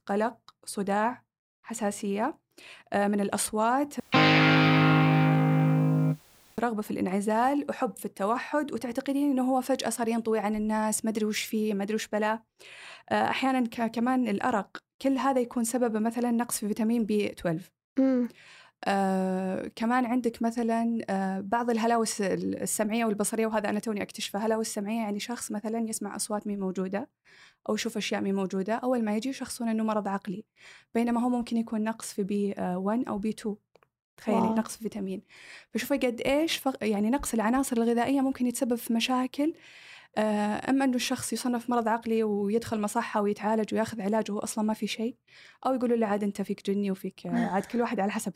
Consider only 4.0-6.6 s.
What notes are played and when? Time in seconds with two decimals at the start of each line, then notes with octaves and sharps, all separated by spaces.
4.14 D#3 C4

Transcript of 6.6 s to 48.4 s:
رغبة في الانعزال وحب في التوحد وتعتقدين أنه هو فجأة صار ينطوي عن الناس ما أدري وش فيه ما أدري وش بلا آه، أحيانا كمان الأرق كل هذا يكون سببه مثلا نقص في فيتامين بي 12 مم. آه كمان عندك مثلا آه بعض الهلاوس السمعية والبصرية وهذا أنا توني أكتشفها هلاوس سمعية يعني شخص مثلا يسمع أصوات مي موجودة أو يشوف أشياء مي موجودة أول ما يجي يشخصون أنه مرض عقلي. بينما هو ممكن يكون نقص في B1 أو B2 تخيلي واو. نقص فيتامين. فشوفي قد إيش فق... يعني نقص العناصر الغذائية ممكن يتسبب في مشاكل. آه، أما إنه الشخص يصنف مرض عقلي ويدخل مصحة ويتعالج ويأخذ علاج وهو أصلا ما في شيء. أو يقولوا له عاد أنت فيك جني وفيك عاد كل واحد على حسب